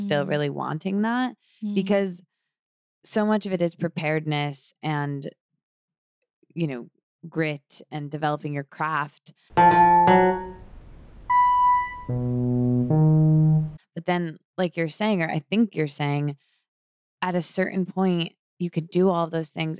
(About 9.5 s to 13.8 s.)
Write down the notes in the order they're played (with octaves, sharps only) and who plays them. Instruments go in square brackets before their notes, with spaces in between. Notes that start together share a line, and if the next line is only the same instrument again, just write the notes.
[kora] F3
F3
F#3
[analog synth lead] B5
B2
D#3